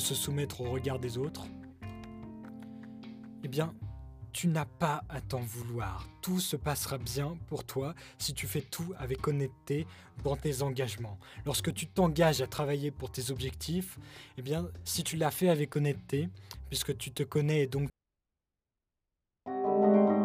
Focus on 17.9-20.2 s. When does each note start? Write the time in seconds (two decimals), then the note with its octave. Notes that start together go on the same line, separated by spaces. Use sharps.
19.46 C3 F#4
19.64 D3 G3 G#3
19.82 A3 F#4 D#5 F#5
19.93 C#5 G5 C6
20.07 G#2 D#5